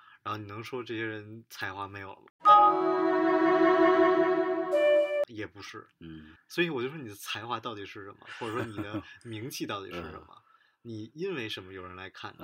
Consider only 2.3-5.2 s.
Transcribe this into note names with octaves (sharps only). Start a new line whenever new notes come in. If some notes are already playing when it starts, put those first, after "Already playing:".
E4 F#4 D5 G#5 D#6
D5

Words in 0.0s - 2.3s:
啊然后你能说这些人才华没有了吗？